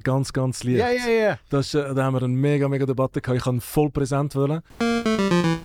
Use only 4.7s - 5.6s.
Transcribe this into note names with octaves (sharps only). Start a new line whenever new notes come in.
A#3
A3
G3
F3
E3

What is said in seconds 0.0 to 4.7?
Ganz, ganz lieb. Ja, ja, ja. Das, äh, da haben wir eine mega, mega Debatte gehabt. Ich kann voll präsent wollen.